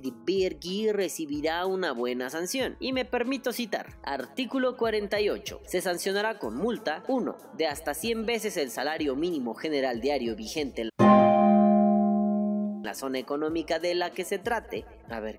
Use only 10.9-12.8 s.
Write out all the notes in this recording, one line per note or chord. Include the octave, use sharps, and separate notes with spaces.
G#3 F4 D#5 F5 G5